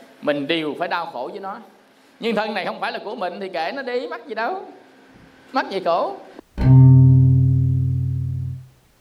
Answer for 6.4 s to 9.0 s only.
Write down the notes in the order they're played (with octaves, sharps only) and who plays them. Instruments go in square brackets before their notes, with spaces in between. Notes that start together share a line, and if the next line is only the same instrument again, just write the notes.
[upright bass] F#2 C3